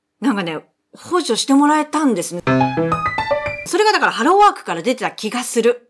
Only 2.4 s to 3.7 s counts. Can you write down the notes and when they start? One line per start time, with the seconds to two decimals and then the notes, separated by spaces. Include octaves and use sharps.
2.47 C3
2.60 G#5
2.77 E3
2.92 D#6
3.06 B6
3.18 A5
3.31 D5
3.46 D7